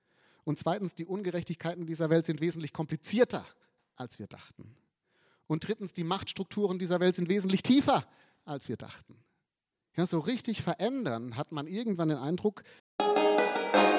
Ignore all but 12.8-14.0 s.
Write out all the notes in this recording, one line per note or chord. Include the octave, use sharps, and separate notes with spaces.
G#4
D#4 G#4
B4
A#4
D#4 F4 F#4 G#4 C5